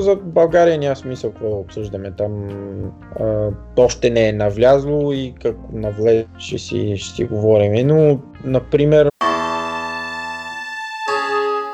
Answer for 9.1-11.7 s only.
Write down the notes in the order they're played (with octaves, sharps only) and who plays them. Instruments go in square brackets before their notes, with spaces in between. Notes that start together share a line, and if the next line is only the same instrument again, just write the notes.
[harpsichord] E2 [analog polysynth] A5 [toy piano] C#6
[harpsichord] C#4 [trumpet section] G#4